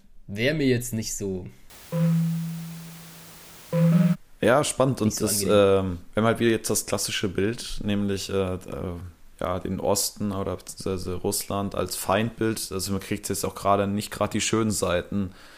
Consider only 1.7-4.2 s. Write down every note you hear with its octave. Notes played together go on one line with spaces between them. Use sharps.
E3
E3
F#3